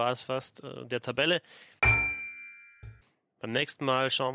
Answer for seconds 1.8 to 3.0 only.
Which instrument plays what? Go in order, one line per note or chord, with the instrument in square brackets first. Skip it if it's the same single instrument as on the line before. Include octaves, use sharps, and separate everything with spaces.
[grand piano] D7